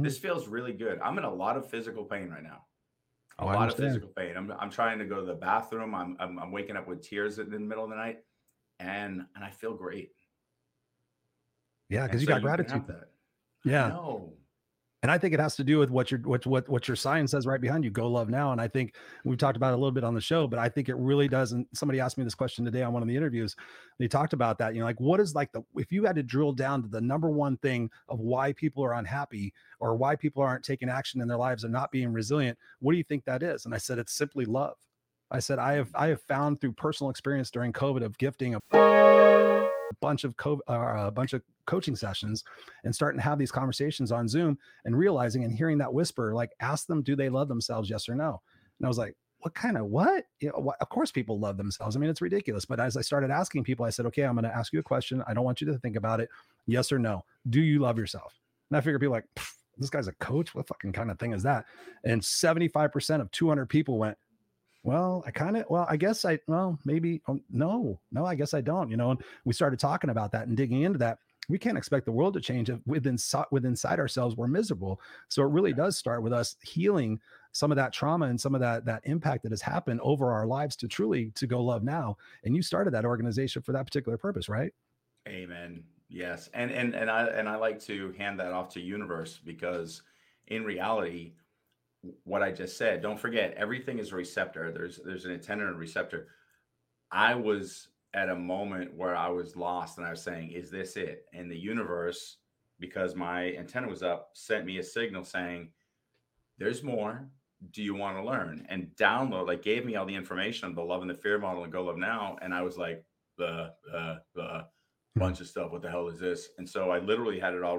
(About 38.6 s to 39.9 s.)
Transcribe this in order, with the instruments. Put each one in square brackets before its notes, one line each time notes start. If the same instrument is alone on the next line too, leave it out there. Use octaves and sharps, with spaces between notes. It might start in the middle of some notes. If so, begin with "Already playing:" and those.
[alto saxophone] G#3 [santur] A#4 G#5 [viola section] C#5 D#5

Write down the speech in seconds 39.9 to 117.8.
bunch of COVID, uh, a bunch of coaching sessions and starting to have these conversations on Zoom and realizing and hearing that whisper, like ask them, do they love themselves? Yes or no. And I was like, what kind of what? You know, what, of course people love themselves. I mean, it's ridiculous. But as I started asking people, I said, okay, I'm going to ask you a question. I don't want you to think about it. Yes or no. Do you love yourself? And I figure people like, this guy's a coach. What fucking kind of thing is that? And 75% of 200 people went, well, I kind of, well, I guess I, well, maybe, um, no, no, I guess I don't, you know, and we started talking about that and digging into that. We can't expect the world to change if within, within inside ourselves, we're miserable. So it really does start with us healing some of that trauma and some of that, that impact that has happened over our lives to truly to go love now. And you started that organization for that particular purpose, right? Amen. Yes. And, and, and I, and I like to hand that off to universe because in reality, what I just said. Don't forget, everything is a receptor. There's there's an antenna and a receptor. I was at a moment where I was lost, and I was saying, "Is this it?" And the universe, because my antenna was up, sent me a signal saying, "There's more. Do you want to learn?" And download, like, gave me all the information on the love and the fear model and Go Love Now, and I was like, "The the the." bunch of stuff what the hell is this and so i literally had it all